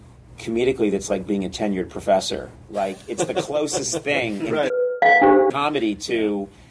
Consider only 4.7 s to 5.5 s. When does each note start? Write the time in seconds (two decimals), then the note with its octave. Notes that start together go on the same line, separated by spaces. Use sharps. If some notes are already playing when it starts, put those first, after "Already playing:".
Already playing: B4
5.02 F5
5.21 D4 G4 C5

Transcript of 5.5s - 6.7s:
comedy to